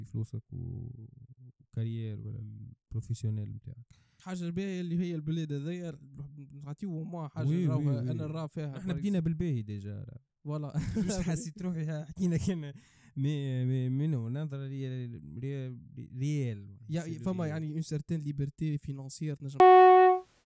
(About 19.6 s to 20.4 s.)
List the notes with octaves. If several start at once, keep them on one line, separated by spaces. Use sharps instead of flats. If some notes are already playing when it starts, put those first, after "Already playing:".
Already playing: F#4